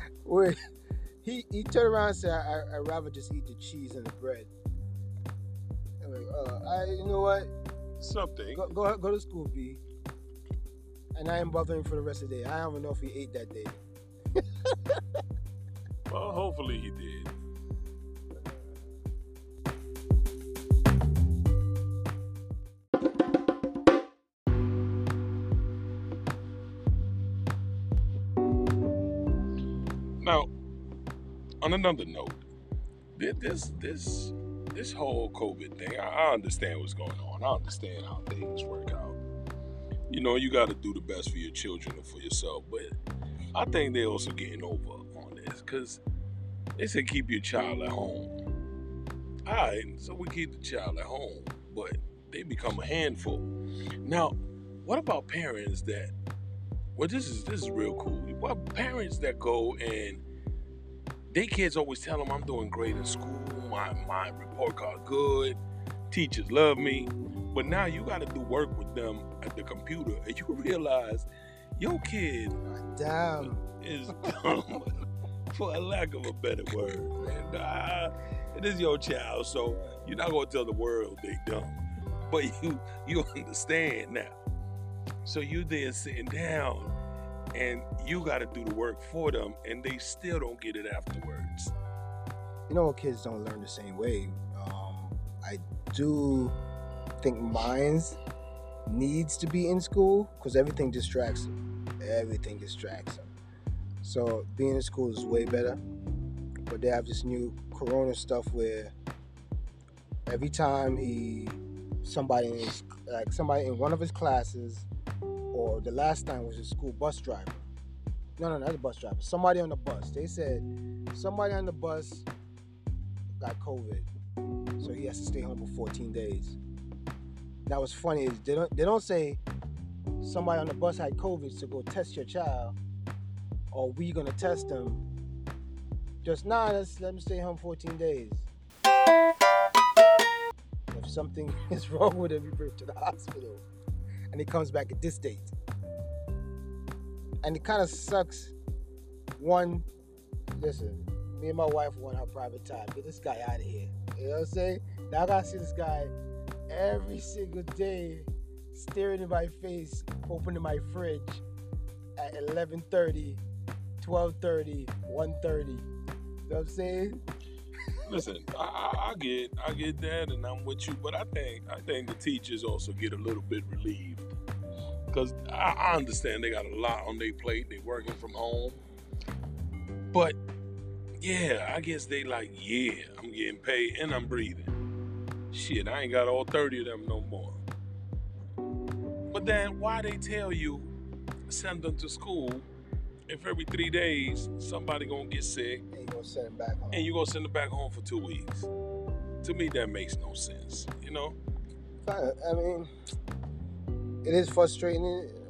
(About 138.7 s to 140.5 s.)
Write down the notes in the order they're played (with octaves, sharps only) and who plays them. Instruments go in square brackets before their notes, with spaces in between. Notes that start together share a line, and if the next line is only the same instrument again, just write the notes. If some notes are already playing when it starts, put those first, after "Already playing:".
[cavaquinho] G4 C5
E4
D5 F5 G5 B5
B5 D#6
A#4 E5
A#4 A#5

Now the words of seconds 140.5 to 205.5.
If something is wrong with him, we bring to the hospital, and he comes back at this date and it kind of sucks. One, listen, me and my wife want our private time. Get this guy out of here. You know what I'm saying? Now I gotta see this guy every single day, staring in my face, opening my fridge at 11:30, 12:30, 1:30. You know what I'm saying? Listen, I, I, get I get that, and I'm with you, but I think I think the teachers also get a little bit relieved because I, understand they got a lot on their plate. They working from home, but yeah, I guess they like, yeah, I'm getting paid and I'm breathing. Shit, I ain't got all 30 of them no more. But then why they tell you send them to school if every three days somebody gonna get sick And you gonna send them back home. and you gonna send them back home for two weeks? To me, that makes no sense. You know? I mean, it is frustrating